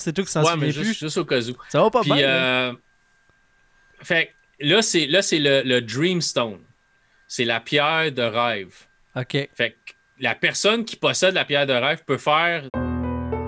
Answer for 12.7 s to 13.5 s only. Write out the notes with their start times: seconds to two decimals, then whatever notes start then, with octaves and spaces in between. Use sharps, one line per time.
12.74 E2 B2 C5
13.03 B4
13.32 A4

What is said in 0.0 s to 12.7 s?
c'est toi qui s'en ouais, souviens mais plus. juste, juste au cas où. Ça va pas Puis, bien. euh, fait là, c'est, là, c'est le, le Dreamstone. C'est la pierre de rêve. Ok. Fait que la personne qui possède la pierre de rêve peut faire.